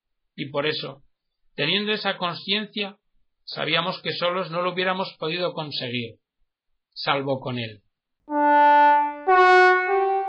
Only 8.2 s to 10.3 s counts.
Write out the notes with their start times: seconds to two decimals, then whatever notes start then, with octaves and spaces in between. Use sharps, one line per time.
8.30 D4
9.28 F#4
9.88 G4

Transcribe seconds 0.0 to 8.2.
Y por eso, teniendo esa conciencia, sabíamos que solos no lo hubiéramos podido conseguir, salvo con él.